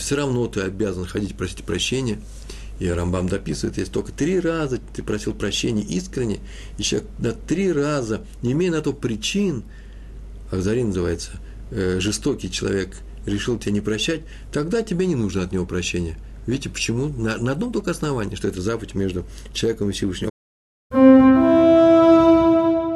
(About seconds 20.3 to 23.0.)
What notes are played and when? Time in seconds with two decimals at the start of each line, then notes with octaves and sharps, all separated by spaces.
20.93 C4
21.39 E4